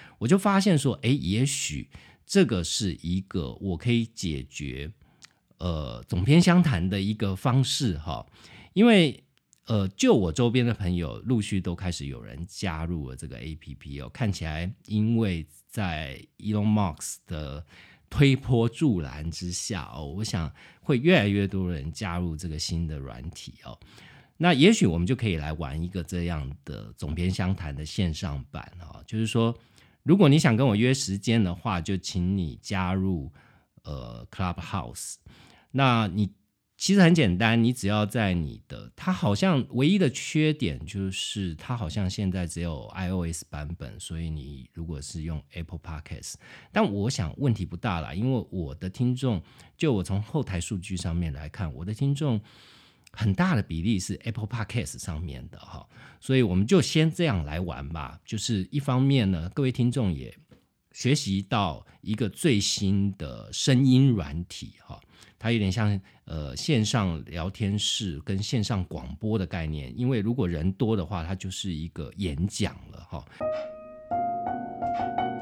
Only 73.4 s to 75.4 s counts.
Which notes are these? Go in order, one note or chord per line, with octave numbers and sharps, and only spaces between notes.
D#5
F5
F#5
F5
F#5
F#5